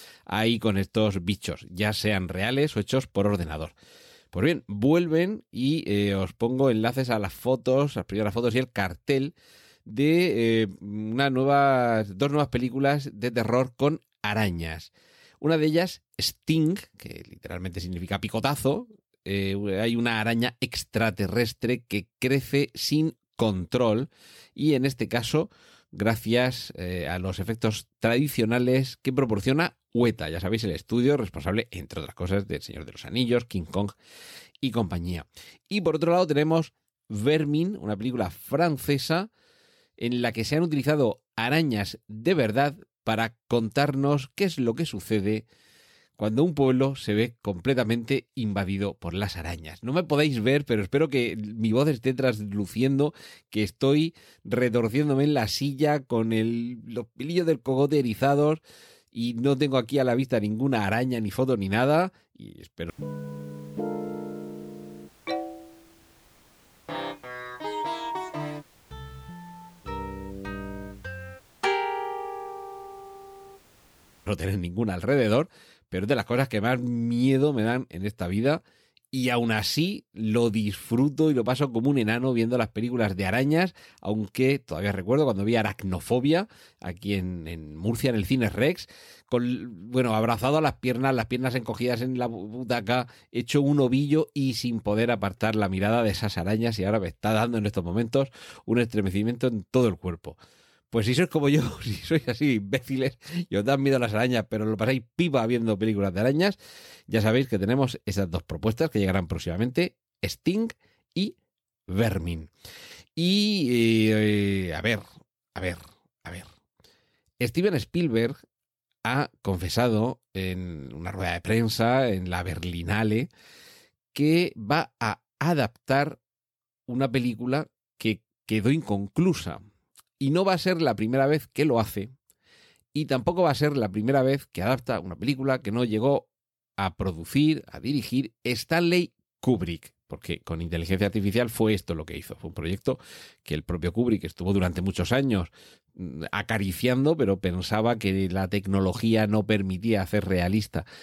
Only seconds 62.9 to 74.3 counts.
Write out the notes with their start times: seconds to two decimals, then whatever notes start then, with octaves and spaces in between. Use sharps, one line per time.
62.99 D3 G#3 B4
63.77 G#3 D4 F4 A4 A#4 F5
65.27 E4 C5 D5 F#5
66.89 G2 C3 E3
67.23 B2
67.60 D#4 G#4
67.84 A#3 E4
68.15 F#4
68.34 D3 E4
68.91 C2 C#3 A4
69.28 F3
69.86 C2 G2 A#4 E6
70.45 A#1 G3 D#4
71.05 F#2 C4
71.63 G4 G#4 A#4 G#5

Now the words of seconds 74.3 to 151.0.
no tener ninguna alrededor, pero es de las cosas que más miedo me dan en esta vida y aún así lo disfruto y lo paso como un enano viendo las películas de arañas, aunque todavía recuerdo cuando vi Aracnofobia aquí en, en, Murcia en el Cine Rex, con, bueno, abrazado a las piernas, las piernas encogidas en la butaca, hecho un ovillo y sin poder apartar la mirada de esas arañas y ahora me está dando en estos momentos un estremecimiento en todo el cuerpo. Pues si sois como yo, si sois así imbéciles y os dan miedo a las arañas, pero lo pasáis pipa viendo películas de arañas, ya sabéis que tenemos esas dos propuestas que llegarán próximamente, Sting y Vermin. Y eh, a ver, a ver, a ver. Steven Spielberg ha confesado en una rueda de prensa en la Berlinale que va a adaptar una película que quedó inconclusa y no va a ser la primera vez que lo hace, y tampoco va a ser la primera vez que adapta una película que no llegó a producir, a dirigir Stanley Kubrick, porque con inteligencia artificial fue esto lo que hizo. Fue un proyecto que el propio Kubrick estuvo durante muchos años acariciando, pero pensaba que la tecnología no permitía hacer realista